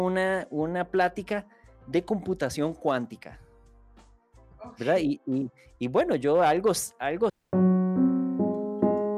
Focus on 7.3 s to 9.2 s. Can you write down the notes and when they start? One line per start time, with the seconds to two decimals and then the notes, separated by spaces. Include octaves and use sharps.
7.53 F#3
7.96 C4
8.39 G#3
8.82 G#3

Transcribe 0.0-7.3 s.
una, una plática de computación cuántica. ¿verdad? Y, y, bueno, yo algo, algo